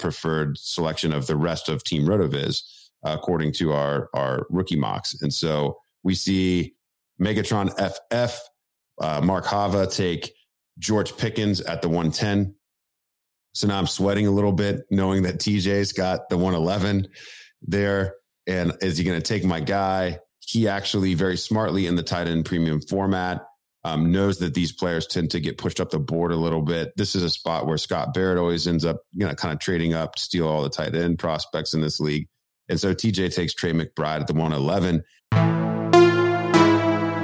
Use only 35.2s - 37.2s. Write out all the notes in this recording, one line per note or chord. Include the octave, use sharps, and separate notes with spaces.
A2 E3
F4
G#2 E3 E4